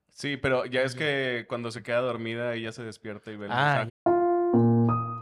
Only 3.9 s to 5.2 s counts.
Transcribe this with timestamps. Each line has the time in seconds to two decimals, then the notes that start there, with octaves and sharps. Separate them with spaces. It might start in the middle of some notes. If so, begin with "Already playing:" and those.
4.06 F4
4.53 A#2
4.89 D#6